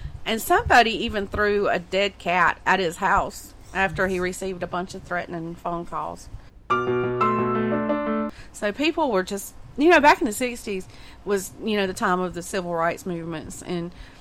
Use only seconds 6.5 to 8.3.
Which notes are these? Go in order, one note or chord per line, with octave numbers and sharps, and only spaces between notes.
B2 D6 F6
B2
B2
A3 C6 E6
B2
A3
D4
D4
A3